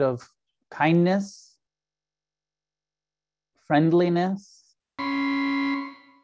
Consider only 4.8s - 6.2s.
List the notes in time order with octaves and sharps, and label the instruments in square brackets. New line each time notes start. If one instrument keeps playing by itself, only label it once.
[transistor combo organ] C#4 B5 C6